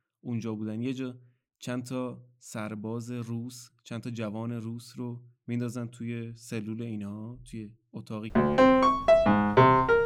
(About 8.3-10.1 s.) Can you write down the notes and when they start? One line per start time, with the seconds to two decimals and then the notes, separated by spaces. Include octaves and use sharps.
8.35 D2
8.58 C4
8.83 C#6
9.08 E5
9.26 G#2
9.57 C3
9.89 A#4